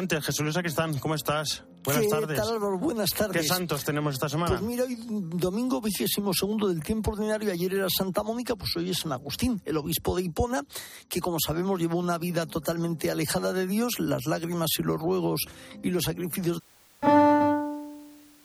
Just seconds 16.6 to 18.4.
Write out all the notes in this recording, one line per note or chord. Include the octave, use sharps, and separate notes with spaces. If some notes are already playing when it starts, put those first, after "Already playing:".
D4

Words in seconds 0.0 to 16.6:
antes, Jesús Luis, aquí están. ¿Cómo estás? Buenas ¿Qué tardes. Tal? Buenas tardes. ¿Qué santos tenemos esta semana? Pues mira, hoy domingo vigésimo segundo del tiempo ordinario, ayer era Santa Mónica, pues hoy es San Agustín, el obispo de Hipona, que como sabemos llevó una vida totalmente alejada de Dios, las lágrimas y los ruegos y los sacrificios